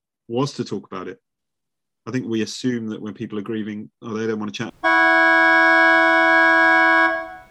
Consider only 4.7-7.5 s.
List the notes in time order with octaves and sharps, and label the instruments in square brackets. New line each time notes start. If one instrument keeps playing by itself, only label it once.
[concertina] E4 F#5 C#6